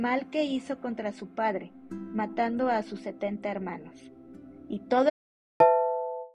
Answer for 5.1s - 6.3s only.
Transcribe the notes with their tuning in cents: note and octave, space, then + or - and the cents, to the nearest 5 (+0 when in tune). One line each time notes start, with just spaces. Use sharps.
B4 +30 E5 +0 A5 +0